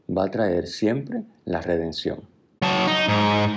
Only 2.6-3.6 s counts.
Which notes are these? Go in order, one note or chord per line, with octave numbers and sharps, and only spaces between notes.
F#3 A5
D#4
G#2